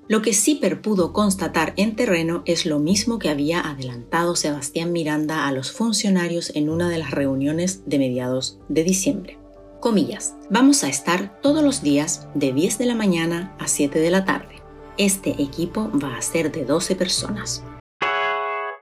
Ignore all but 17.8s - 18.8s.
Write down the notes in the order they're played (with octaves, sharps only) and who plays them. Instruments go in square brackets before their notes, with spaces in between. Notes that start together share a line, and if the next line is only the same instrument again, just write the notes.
[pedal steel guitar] G#4 B4 C#5 E5 F#5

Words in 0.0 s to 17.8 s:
Lo que CIPER pudo constatar en terreno es lo mismo que había adelantado Sebastián Miranda a los funcionarios en una de las reuniones de mediados de diciembre. Comillas, vamos a estar todos los días de 10 de la mañana a 7 de la tarde. Este equipo va a ser de 12 personas.